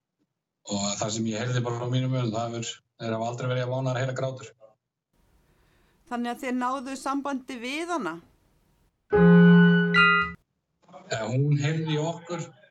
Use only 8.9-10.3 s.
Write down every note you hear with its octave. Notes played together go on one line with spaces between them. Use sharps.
F3 G#4 F#6
D#6 F6 B6